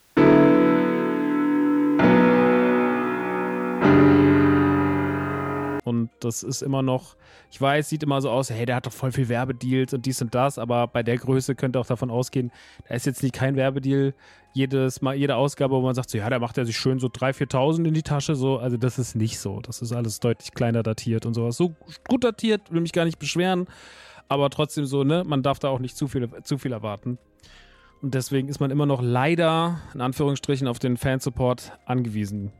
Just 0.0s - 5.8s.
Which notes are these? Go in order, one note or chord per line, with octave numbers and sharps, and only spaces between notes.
D3 F#3 B3 E4 A4
B1 B2 F#3 B3
F#1 F#2 C#3 G3 D4